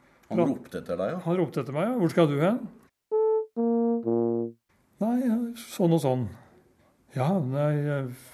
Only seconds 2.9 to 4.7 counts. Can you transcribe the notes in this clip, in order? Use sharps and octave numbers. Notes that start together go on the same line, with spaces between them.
A4
A#3
A#2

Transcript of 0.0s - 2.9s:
Han ropte etter deg, ja? Han ropte etter meg, ja. Hvor skal du hen?